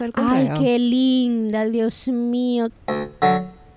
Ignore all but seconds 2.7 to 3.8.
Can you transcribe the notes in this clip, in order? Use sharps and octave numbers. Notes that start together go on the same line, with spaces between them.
D2
D3 F#3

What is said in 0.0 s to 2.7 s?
Ay, correo. qué linda, Dios mío.